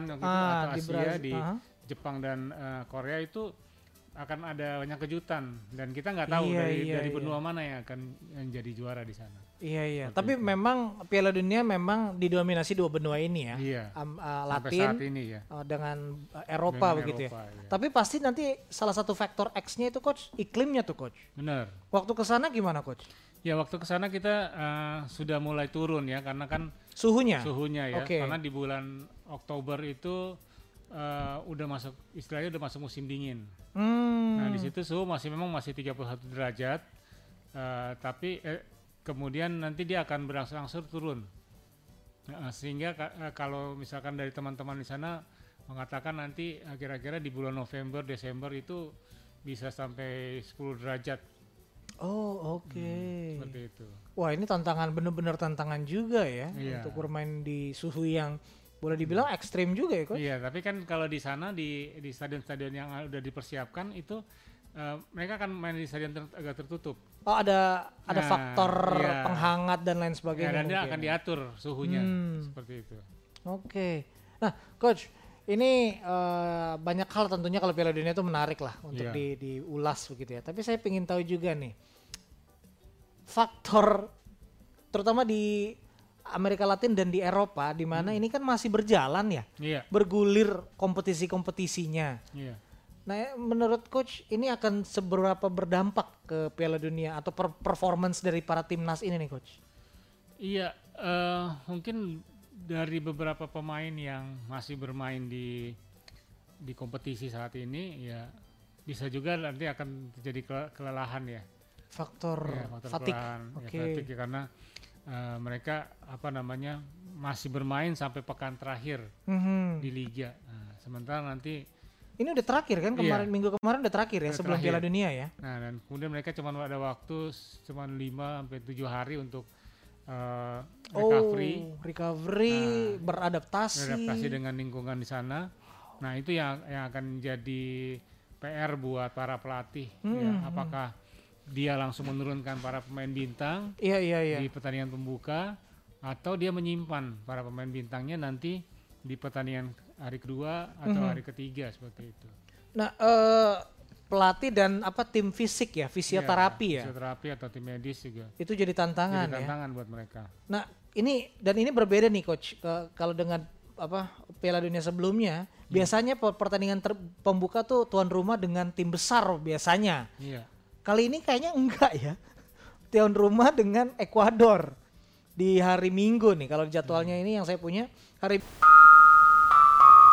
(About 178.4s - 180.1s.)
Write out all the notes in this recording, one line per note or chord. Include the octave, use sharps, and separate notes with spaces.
D#6 F6
D6 E6
C#6 D#6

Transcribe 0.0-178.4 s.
gitu, ah, atau di Asia, Brazil, di aha. Jepang dan uh, Korea itu akan ada banyak kejutan dan kita nggak tahu Iya, dari iya, dari iya. benua mana yang akan yang jadi juara di sana. Iya iya. Tapi memang Piala Dunia memang didominasi dua benua ini ya. Iya. Am- uh, Latin saat ini ya. uh, dengan uh, Eropa Dengan begitu Eropa, ya. iya. Tapi pasti nanti salah satu faktor X-nya itu coach iklimnya tuh coach. Benar. Waktu ke sana gimana coach? Ya waktu ke sana kita eh, sudah mulai turun ya karena kan Suhunya? suhunya ya. Oke. Karena di bulan Oktober itu eh, udah masuk istilahnya udah masuk musim dingin. Hmm. Nah di situ suhu masih memang masih 31 derajat, eh, tapi eh, kemudian nanti dia akan berangsur-angsur turun. Nah, sehingga eh, kalau misalkan dari teman-teman di sana mengatakan nanti kira-kira di bulan November Desember itu bisa sampai 10 derajat Oh oke. seperti itu. Wah ini tantangan bener-bener tantangan juga ya Iya. untuk bermain di suhu yang boleh dibilang ekstrim juga ya coach. Iya, tapi kan kalau di sana di di stadion-stadion yang udah dipersiapkan itu eh, mereka akan main di stadion ter- agak tertutup. Oh ada ada Nah, faktor iya. penghangat dan lain Ya, sebagainya. dan dia mungkin. akan diatur suhunya Hmm. seperti itu. Oke. Nah, coach, ini eh, banyak hal tentunya kalau Piala Dunia itu menarik lah untuk Iya. di diulas begitu ya. Tapi saya ingin tahu juga nih faktor terutama di Amerika Latin dan di Eropa di mana Hmm. ini kan masih berjalan ya. Iya, Bergulir kompetisi-kompetisinya. iya. Nah, menurut coach ini akan seberapa berdampak ke Piala Dunia atau per- performance dari para timnas ini nih coach? Iya, eh, mungkin dari beberapa pemain yang masih bermain di di kompetisi saat ini, ya bisa juga nanti akan terjadi kele- kelelahan ya. Faktor, Ya, faktor kelelahan, ya, Oke. fatigue, karena eh, mereka apa namanya masih bermain sampai pekan terakhir Mhm. di liga. Nah, sementara nanti, Ini udah terakhir kan kemarin Iya. minggu kemarin udah terakhir ya Udah sebelum terakhir. Piala Dunia ya. nah dan kemudian mereka cuma ada waktu cuma 5 sampai 7 hari untuk eh, recovery. Oh, recovery, beradaptasi. beradaptasi dengan lingkungan di sana. Nah itu yang yang akan jadi PR buat para pelatih. Hmm, ya. Apakah dia langsung menurunkan para pemain bintang Iya iya iya. di pertandingan pembuka, atau dia menyimpan para pemain bintangnya nanti di pertandingan hari kedua atau Hmm. hari ketiga seperti itu. Nah, eh, pelatih dan apa tim fisik ya, fisioterapi ya. Fisioterapi atau tim medis juga. Itu jadi tantangan Jadi ya. tantangan buat mereka. Nah, ini dan ini berbeda nih coach ke- kalau dengan apa Piala Dunia sebelumnya, Hmm. biasanya pe- pertandingan ter- pembuka tuh tuan rumah dengan tim besar biasanya. Iya. Kali ini kayaknya enggak ya. Tuan rumah dengan Ekuador di hari Minggu nih. Kalau jadwalnya ini yang saya punya hari